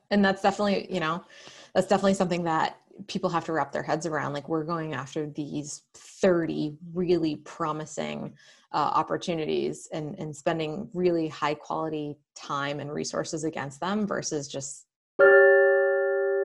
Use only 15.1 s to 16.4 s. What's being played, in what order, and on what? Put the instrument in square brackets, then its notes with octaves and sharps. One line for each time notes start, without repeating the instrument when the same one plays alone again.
[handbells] G4 C#5 F6 A6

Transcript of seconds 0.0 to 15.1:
And that's definitely, you know, that's definitely something that people have to wrap their heads around. Like we're going after these 30 really promising uh, opportunities and, and spending really high quality time and resources against them versus just